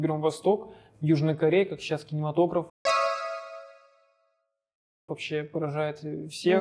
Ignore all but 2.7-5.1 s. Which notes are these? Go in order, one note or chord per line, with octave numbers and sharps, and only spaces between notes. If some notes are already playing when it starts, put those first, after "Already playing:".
C#5 E5 D#6 F6